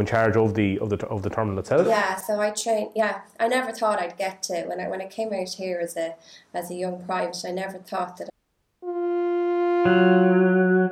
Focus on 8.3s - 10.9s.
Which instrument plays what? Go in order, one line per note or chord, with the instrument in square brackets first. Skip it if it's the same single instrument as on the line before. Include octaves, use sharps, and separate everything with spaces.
[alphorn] F4
[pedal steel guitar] F#3